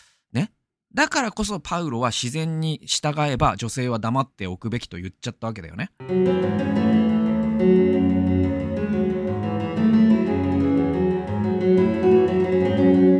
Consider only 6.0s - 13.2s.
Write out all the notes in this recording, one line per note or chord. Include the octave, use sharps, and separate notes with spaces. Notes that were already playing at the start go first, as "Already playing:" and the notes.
Already playing: C3
F#3
E3 C4
G#2 C4
G#2 C#4
E3 A3
E3
E3
D#2
D#2
F#3
F#2
F#2
F#2
F#3
D#2
D#2
D#2 G#3
F#3
D#2
G#2
E3
E3
D#3 A3
D#2 A3
F#3 E4
F#2 G#4
C#3
G#4
E3
E2
F#3
E2
G#2
F#3
F#3
A2 E4
A2
F#4
E3
F#3 E4
F#3 D#4
C#4
G#2 C4
F#3 C#4
F#3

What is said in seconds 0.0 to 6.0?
ね。だからこそパウロは自然に従えば女性は黙っておくべきと言っちゃったわけだよね。